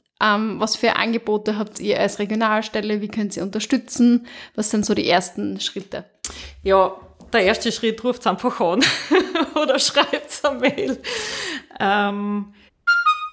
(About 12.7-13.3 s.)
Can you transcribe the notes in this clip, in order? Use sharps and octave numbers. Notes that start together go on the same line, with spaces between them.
F6
D#6